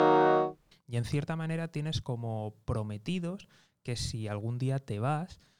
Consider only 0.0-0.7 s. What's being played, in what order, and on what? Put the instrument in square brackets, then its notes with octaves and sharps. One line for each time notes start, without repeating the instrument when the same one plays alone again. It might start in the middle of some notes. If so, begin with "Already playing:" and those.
Already playing: [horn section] D#3 F#3 A#3 D#4 F#4